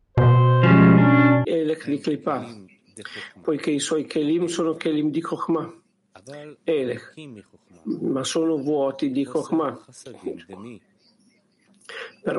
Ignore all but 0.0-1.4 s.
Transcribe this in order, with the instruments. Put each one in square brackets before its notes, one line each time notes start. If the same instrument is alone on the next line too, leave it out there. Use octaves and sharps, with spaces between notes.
[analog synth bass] B2 [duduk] C5
[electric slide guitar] F3 G3 G#3 [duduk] C#4
[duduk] C#4 [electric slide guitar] D4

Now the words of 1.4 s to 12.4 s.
Elech di Klippa, poiché i suoi Kelim sono Kelim di Chokhmah, Elech, ma sono vuoti di Chokhmah per